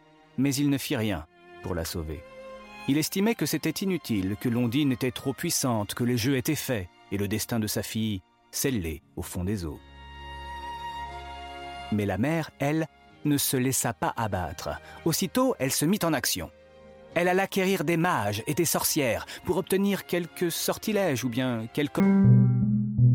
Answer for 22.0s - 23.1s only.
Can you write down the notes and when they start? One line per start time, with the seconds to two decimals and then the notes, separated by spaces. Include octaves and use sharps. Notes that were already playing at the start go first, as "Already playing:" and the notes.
Already playing: G3
22.24 B2
22.62 G#3
22.98 B2